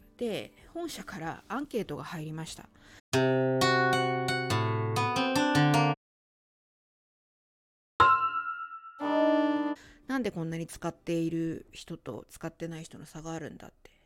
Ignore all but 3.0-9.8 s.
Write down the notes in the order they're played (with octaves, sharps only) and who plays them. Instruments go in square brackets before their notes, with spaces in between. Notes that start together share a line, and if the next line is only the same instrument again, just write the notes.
[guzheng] C3
F#4
F#5
F#5
A2
B3
C4
D4
D3
A#3
[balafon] C6 [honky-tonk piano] E6 F6
[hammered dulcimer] D#3 G3 D#4 [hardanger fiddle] D4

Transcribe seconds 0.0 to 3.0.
で、本社からアンケートが入りました。